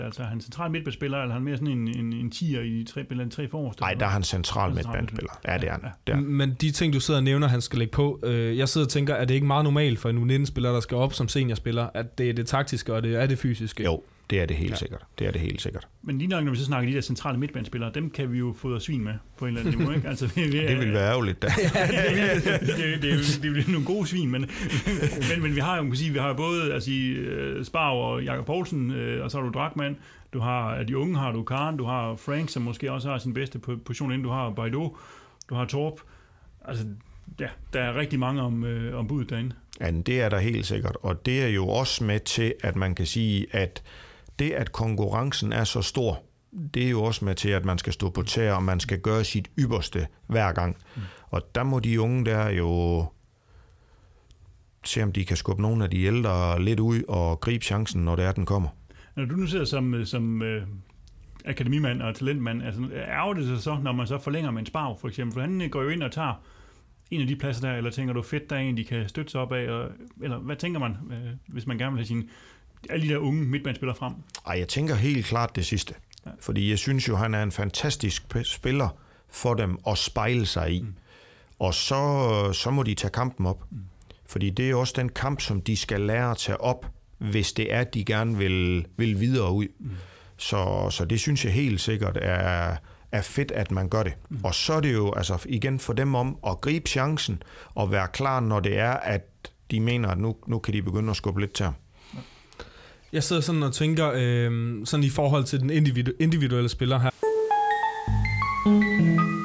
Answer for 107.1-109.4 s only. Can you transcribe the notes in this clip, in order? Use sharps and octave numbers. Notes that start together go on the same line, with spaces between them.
A4
G#5
A#6
A5
G#1
C7
C#6
G#3
B6
E3
D#6